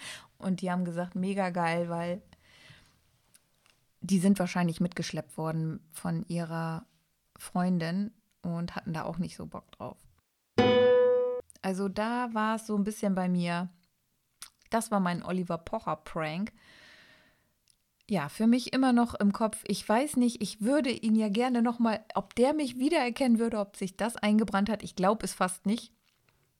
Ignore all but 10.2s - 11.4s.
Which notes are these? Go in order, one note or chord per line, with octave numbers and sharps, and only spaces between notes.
B3